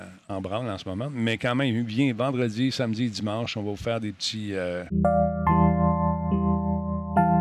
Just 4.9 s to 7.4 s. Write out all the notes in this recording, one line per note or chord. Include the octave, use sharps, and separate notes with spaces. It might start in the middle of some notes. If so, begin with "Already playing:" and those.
Already playing: E2 E3 G3
D5 F5
E2 E3 G3 A5 C6
E2 E3 G3
E3 G3 F5 A5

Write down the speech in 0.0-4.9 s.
en branle en ce moment. Mais quand même, il vient vendredi, samedi dimanche. On va vous faire des petits,